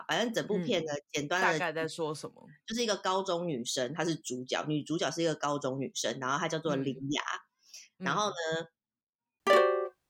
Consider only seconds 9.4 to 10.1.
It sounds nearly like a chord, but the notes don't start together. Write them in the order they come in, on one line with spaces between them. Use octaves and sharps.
G4 D5 F#4 C5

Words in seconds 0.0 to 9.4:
反正整部片呢，嗯、简单的大概在说什么，就是一个高中女生，她是主角，女主角是一个高中女生，然后她叫做林雅。嗯然后呢，